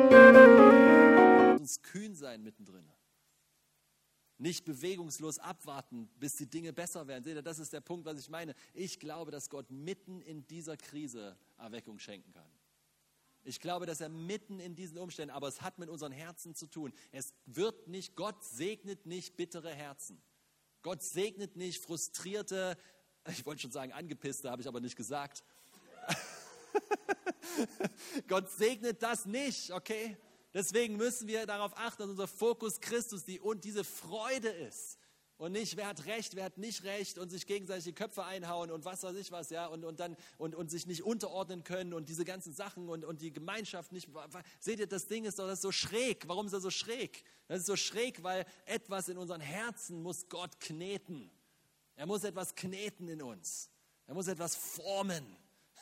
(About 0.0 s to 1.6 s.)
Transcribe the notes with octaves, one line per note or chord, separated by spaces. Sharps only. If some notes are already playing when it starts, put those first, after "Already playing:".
Already playing: C4 C#4
A#3 C5
C4 C5
A#4
C#4 G#4
A#4
D#4
F#4
F#4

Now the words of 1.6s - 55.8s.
uns kühn sein mittendrin. Nicht bewegungslos abwarten, bis die Dinge besser werden. Seht ihr, das ist der Punkt, was ich meine. Ich glaube, dass Gott mitten in dieser Krise Erweckung schenken kann. Ich glaube, dass er mitten in diesen Umständen, aber es hat mit unseren Herzen zu tun. Es wird nicht, Gott segnet nicht bittere Herzen. Gott segnet nicht frustrierte, ich wollte schon sagen angepisste, habe ich aber nicht gesagt. Gott segnet das nicht, okay? Deswegen müssen wir darauf achten, dass unser Fokus Christus die, und diese Freude ist. Und nicht, wer hat Recht, wer hat nicht Recht und sich gegenseitig die Köpfe einhauen und was weiß ich was, ja, und, und dann und, und sich nicht unterordnen können und diese ganzen Sachen und, und die Gemeinschaft nicht. Seht ihr, das Ding ist doch das ist so schräg. Warum ist das so schräg? Das ist so schräg, weil etwas in unseren Herzen muss Gott kneten. Er muss etwas kneten in uns. Er muss etwas formen.